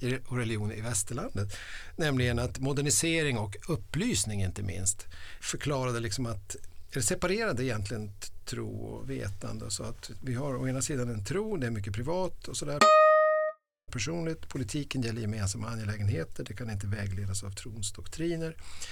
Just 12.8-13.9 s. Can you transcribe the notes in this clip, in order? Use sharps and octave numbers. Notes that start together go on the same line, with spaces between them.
D#5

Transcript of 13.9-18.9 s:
personligt. Politiken gäller gemensamma angelägenheter, det kan inte vägledas av trons doktriner.